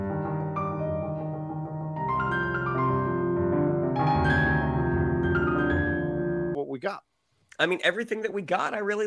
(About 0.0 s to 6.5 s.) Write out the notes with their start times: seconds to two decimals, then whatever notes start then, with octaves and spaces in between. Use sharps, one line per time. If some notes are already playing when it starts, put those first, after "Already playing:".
Already playing: G2
0.10 D#3
0.25 D#3
0.41 D#3
0.56 G2 D6
0.72 D#3
0.79 D#5
0.87 G2
1.03 D#3
1.19 D#3
1.33 D#3
1.49 D#3
1.65 D#3
1.81 D#3
1.96 C2 A#5
2.08 C6
2.12 C2
2.20 F6
2.28 F3 G6
2.43 C2 G6
2.54 F6
2.59 C2
2.66 D6
2.74 C3 C6
2.89 G2
3.05 F3
3.21 F3
3.36 G2
3.52 D3
3.68 D3
3.83 C3
3.96 G#5
3.99 D#3
4.07 G#5
4.14 D2
4.24 G6
4.30 D2 G#6
4.46 D#3
4.61 C3
4.77 F3
4.93 D2
5.08 F3
5.23 D2 G6
5.35 F6
5.39 D3
5.47 D#6
5.55 D3 G6
5.70 D#2 G#6
5.86 F3
6.02 D3
6.17 F3